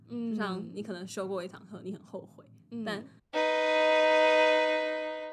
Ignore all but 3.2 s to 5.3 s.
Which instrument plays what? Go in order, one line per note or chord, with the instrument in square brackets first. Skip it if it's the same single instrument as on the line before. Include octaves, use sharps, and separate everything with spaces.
[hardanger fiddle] D#4 B4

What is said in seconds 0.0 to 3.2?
嗯，就像你可能修过一堂课，你很后悔，嗯、但